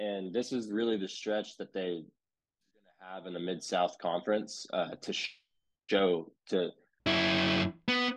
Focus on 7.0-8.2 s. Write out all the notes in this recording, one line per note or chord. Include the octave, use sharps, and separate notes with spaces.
F#2 E4
B3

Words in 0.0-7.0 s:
And this is really the stretch that they're going to have in the mid south conference uh, to show to